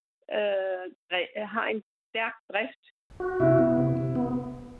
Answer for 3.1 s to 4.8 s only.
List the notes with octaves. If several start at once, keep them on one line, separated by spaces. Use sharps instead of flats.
F#4
C3 E4
B3
C3
C3
B3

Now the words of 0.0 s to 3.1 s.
øh, har en stærk drift